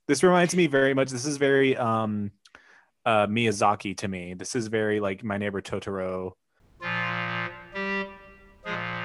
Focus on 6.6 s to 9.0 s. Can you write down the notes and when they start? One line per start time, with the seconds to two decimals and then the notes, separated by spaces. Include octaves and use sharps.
6.82 A#2 F3 F4
7.74 G3 G4
8.65 A#2 F3 G#3 G#4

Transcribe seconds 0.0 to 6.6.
This reminds me very much this is very um uh Miyazaki to me. This is very like my neighbor Totoro